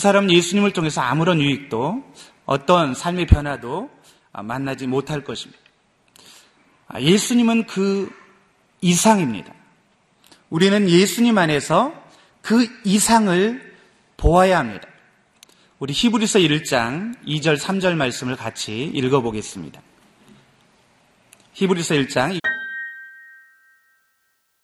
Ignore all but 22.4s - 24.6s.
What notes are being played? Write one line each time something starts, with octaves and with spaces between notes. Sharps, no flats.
G6 A#6